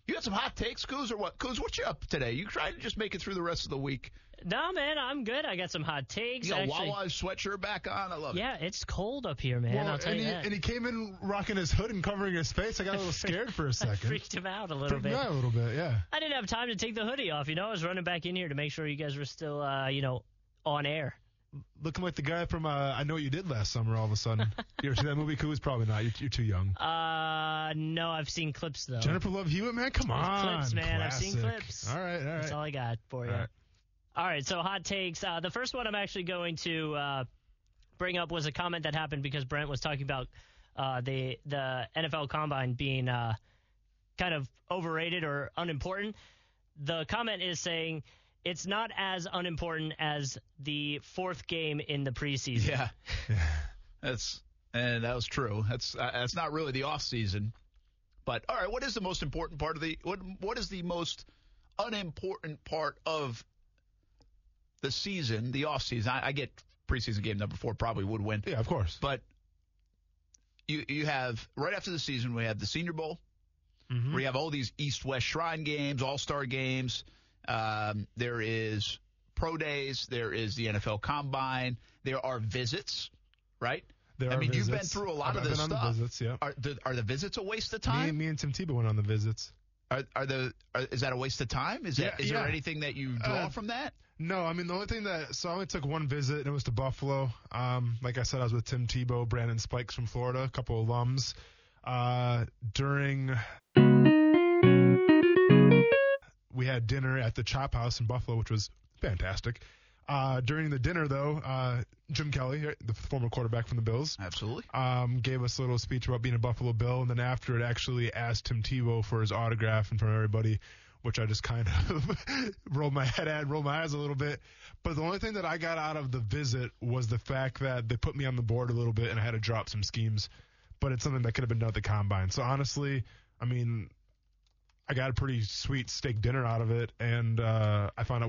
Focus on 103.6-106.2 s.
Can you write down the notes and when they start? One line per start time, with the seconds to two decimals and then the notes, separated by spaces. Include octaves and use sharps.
103.77 C#3 G#3 B3 F#4
104.05 D#4
104.34 F4
104.63 B2 F#3 C#4 F#4
105.09 D#4
105.23 F4
105.36 F#4
105.49 C#3 F#3 B3 D#4 G#4
105.71 A#4
105.92 C#5